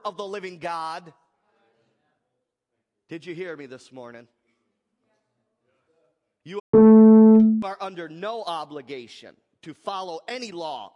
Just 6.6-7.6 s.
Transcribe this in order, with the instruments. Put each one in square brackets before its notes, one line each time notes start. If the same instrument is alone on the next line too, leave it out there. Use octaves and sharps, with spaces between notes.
[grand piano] A3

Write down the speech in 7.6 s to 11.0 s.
are under no obligation to follow any law